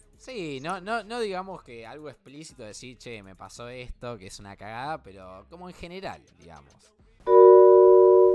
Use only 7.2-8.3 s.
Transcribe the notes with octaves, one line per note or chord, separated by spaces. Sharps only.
F#4 A#4 D5 B5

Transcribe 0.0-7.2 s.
Sí, no, no, no digamos que algo explícito decir, che, me pasó esto, que es una cagada, pero como en general, digamos.